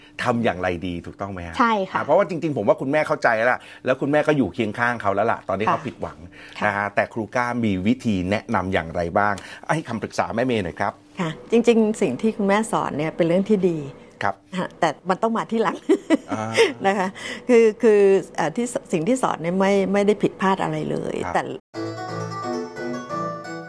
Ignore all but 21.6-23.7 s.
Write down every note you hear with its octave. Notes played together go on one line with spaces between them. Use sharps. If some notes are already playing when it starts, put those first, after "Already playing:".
A1 A2 E3 E4
E4
F#4
A1 A2 E3 G4
A4
G4
C#2 B2 F#4
A4
C#2 B2 B4
C#5
A1 G2 E3 D5
E3 F#5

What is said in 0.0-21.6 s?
ทำอย่างไรดีถูกต้องไหมฮะใช่ค่ะอ่เพราะว่าจริงๆ ผมว่าคุณแม่เข้าใจแล้วล่ะแล้วคุณแม่ก็อยู่เคียงข้างเขาแล้วล่ะ ตอนที่ค่ะเขาผิดหวังค่ะนะฮะแต่ครูก้ามีวิธีแนะนำอย่างไรบ้างให้คำปรึกษาแม่เมย์หน่อยครับค่ะจริงๆ สิ่งที่คุณแม่สอนเนี่ยเป็นเรื่องที่ดีครับนะฮะแต่มันต้องมาที่หลังอ่านะคะคือคือเอ่อที่สิ่งที่สอนเนี่ยไม่ไม่ได้ผิดพลาดอะไรเลยครับแต่